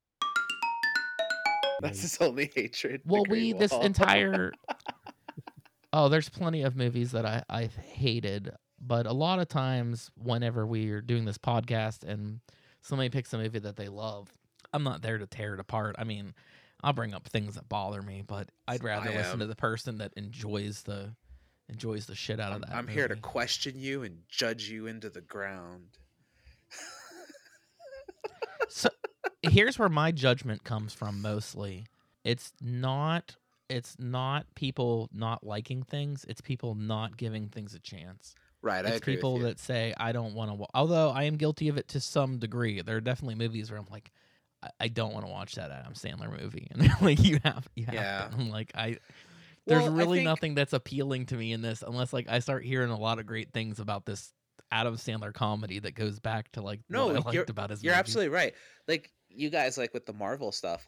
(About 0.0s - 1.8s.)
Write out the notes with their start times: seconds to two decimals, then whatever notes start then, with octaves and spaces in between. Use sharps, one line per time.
0.22 D6
0.36 F6
0.50 F7
0.63 A#5
0.83 A6
0.96 F#6
1.19 E5
1.30 F#6
1.46 G#5
1.63 C#5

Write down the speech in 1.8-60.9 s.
that's he- his only hatred. the Well, Great we this Wall. entire. oh, there's plenty of movies that I I've hated, but a lot of times whenever we're doing this podcast and somebody picks a movie that they love, I'm not there to tear it apart. I mean, I'll bring up things that bother me, but I'd rather I listen am. to the person that enjoys the enjoys the shit out of that. I'm here to question you and judge you into the ground. so here's where my judgment comes from mostly it's not it's not people not liking things it's people not giving things a chance Right, I it's agree people that say i don't want to wa-. although i am guilty of it to some degree there are definitely movies where i'm like i, I don't want to watch that adam sandler movie and they're like you have you have Yeah. to. i'm like i there's Well, I really think- nothing that's appealing to me in this unless like i start hearing a lot of great things about this adam sandler comedy that goes back to like No, what i liked you're- about his You're movies. absolutely right. Like you guys, like with the Marvel stuff.